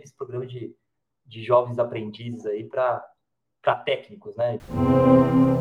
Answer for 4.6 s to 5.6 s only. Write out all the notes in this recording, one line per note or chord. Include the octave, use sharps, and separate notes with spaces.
E2 C3 C4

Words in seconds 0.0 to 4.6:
nesse programa de, de jovens aprendizes aí para técnicos, né?